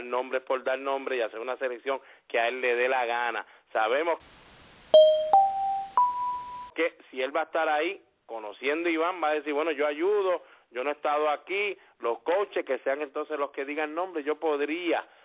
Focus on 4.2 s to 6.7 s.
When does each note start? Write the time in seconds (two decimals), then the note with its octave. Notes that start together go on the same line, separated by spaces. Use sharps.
4.94 D#5
5.33 G5
5.97 B5